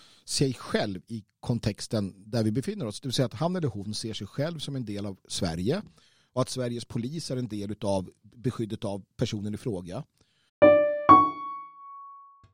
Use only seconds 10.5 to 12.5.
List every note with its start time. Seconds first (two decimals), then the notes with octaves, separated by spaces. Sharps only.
10.62 D5
11.09 C#6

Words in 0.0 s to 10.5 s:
sig själv i kontexten där vi befinner oss. Det vill säga att han eller hon ser sig själv som en del av Sverige och att Sveriges polis är en del av beskyddet av personen i fråga.